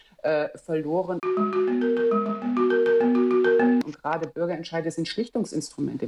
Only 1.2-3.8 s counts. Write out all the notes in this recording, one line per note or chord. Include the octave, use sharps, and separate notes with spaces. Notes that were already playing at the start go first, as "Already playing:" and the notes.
F#4
G#3
F#4
B3
A#4
A#4
G#3
G#3
B3
F#4
A#4
A#4
B3
F#4
F#4
A#4
B3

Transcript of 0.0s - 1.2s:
äh, verloren.